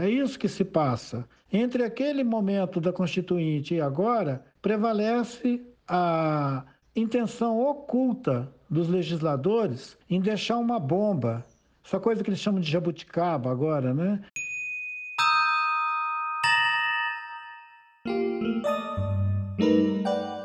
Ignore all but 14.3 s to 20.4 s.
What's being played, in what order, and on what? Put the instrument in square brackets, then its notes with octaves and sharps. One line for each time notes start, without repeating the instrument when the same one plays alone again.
[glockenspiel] D#7
A#5 D#6 E6 G6 D#7
A#5 A6 A#6 E7 F#7
[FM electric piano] A#3 F4 G4
A3 A#3
D5 D#5 A5 D#6
G2
G3 A3 D#4 A#4 B4
B4 D5 F#5 G5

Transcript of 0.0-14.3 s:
É isso que se passa. Entre aquele momento da Constituinte e agora, prevalece a intenção oculta dos legisladores em deixar uma bomba, essa coisa que eles chamam de jabuticaba agora, né?